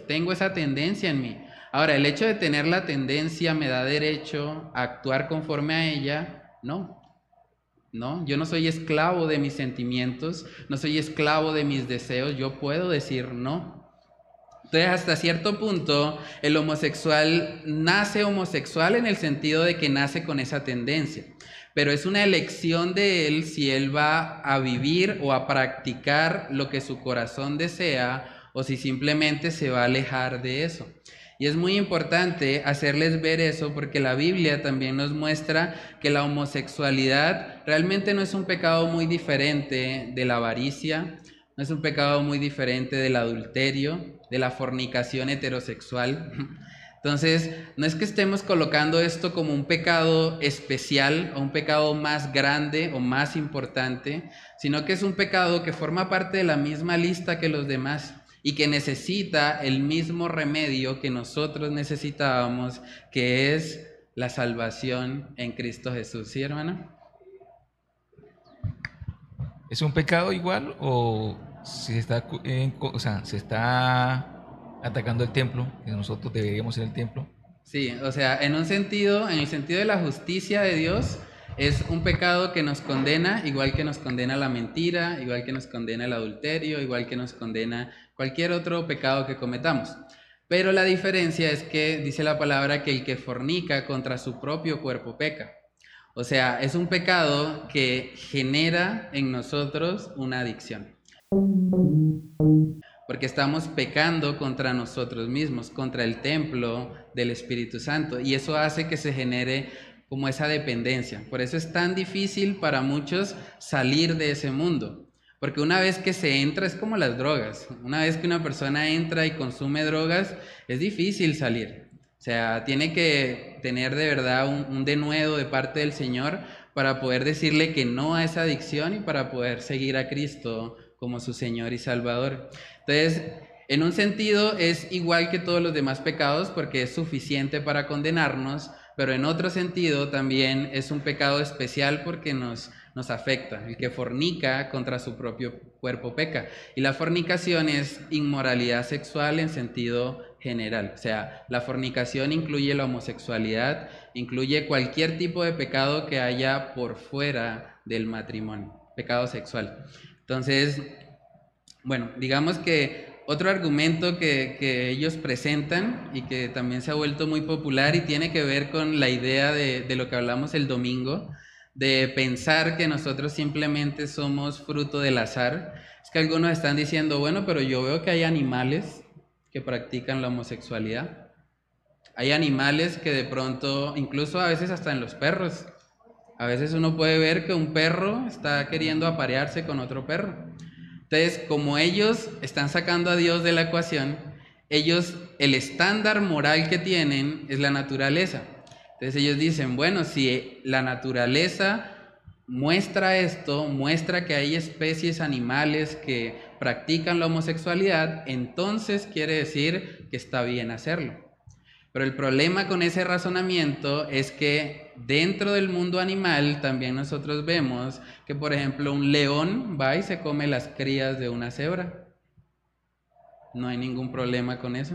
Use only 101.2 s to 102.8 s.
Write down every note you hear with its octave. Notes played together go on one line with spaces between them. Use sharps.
G3
F#3
F#3
D3
D#3
D#3